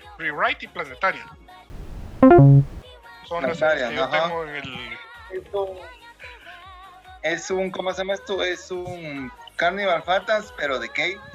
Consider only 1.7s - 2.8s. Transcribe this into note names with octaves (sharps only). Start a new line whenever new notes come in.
C4
F4
C#3